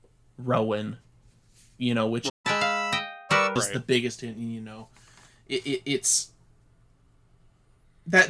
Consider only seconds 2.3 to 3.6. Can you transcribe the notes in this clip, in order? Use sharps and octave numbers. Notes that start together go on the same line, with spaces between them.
G#3 G5 A5 B5 E6
F5
D#5 G5
G3 A#4 B4 D5 C#6 E6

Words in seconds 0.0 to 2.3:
Rowan, you know, which